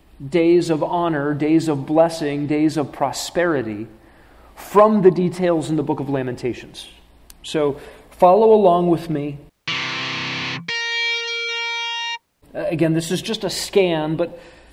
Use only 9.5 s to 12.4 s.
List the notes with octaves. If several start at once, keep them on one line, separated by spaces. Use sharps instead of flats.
C3 E3
A#4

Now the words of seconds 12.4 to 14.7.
Uh, again, this is just a scan, but,